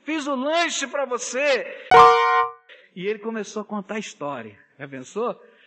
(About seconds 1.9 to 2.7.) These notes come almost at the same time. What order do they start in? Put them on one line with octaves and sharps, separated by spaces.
F#5 A#4 C6 D6